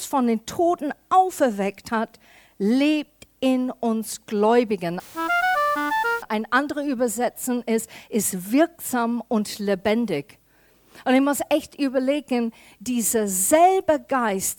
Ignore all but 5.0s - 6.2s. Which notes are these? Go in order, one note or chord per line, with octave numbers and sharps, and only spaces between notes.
E4
F5
F#5
D5
D4
A5
A#4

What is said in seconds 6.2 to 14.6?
Ein anderer Übersetzen ist, ist wirksam und lebendig. Und ich muss echt überlegen, dieser selbe Geist,